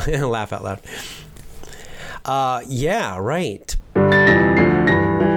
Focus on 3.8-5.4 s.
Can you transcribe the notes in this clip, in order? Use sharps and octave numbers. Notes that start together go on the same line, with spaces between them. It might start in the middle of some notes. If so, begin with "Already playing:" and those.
G2 D3 G3
A6
F2 C3 E3 G3 A#6
D2 D3 F3 C7
G2 E3 G3 A#6
E3 G3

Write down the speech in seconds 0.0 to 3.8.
Laugh out loud. Uh, yeah, right.